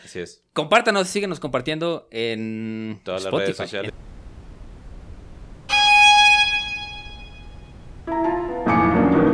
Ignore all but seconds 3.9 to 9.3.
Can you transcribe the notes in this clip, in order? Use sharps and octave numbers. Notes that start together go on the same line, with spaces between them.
G#5
E4 A#5
F4 A5
B3
B1 F2 A2 G#5 D6 C#7
D3 F3 F#3 A#3 C#4 D4
D#2 B2 D#3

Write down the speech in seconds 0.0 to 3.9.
Así es. Compártanos, síguenos compartiendo en Todas las Spotify, redes sociales.